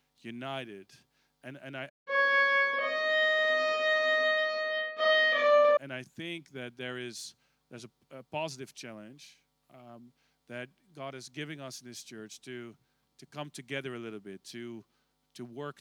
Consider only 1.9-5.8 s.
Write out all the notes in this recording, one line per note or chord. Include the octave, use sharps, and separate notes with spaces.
C#5
D#5
D#5
D5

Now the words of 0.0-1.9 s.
united. And and I